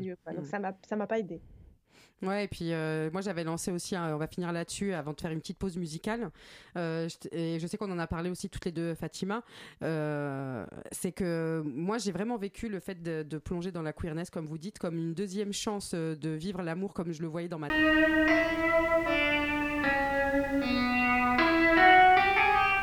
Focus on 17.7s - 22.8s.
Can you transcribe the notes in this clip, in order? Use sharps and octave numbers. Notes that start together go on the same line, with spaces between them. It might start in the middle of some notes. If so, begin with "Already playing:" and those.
Already playing: D#4
E4
D4
C#4
B3
E4
F#4
G4
G#4
G4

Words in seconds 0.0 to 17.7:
milieu. Quoi. Donc Mm. ça m'a ça m'a pas aidé. Ouais, et puis euh, moi j'avais lancé aussi, un- on va finir là-dessus avant de faire une petite pause musicale. Euh, et je sais qu'on en a parlé aussi toutes les deux, Fatima. Euh, c'est que moi j'ai vraiment vécu le fait de, plonger dans la queerness, comme vous dites, comme une deuxième chance de vivre l'amour comme je le voyais dans ma